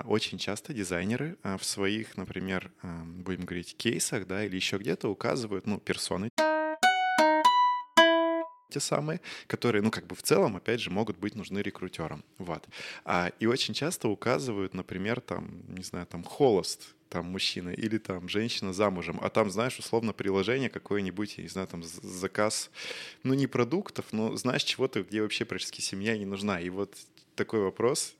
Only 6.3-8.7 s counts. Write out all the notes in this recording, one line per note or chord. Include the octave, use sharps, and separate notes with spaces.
D#4
F#5
D#4
B5
E4